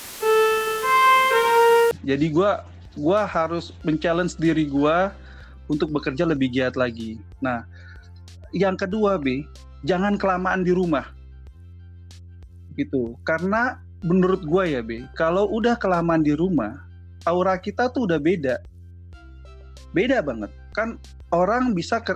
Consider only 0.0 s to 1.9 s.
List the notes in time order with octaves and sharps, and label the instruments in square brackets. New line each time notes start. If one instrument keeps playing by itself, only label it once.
[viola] A4
C5
A#4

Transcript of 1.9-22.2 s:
jadi gue gua harus men-challenge diri gue untuk bekerja lebih giat lagi. Nah, yang kedua B, jangan kelamaan di rumah. Gitu. Karena menurut gue ya B, kalau udah kelamaan di rumah, aura kita tuh udah beda. Beda banget. Kan orang bisa ke,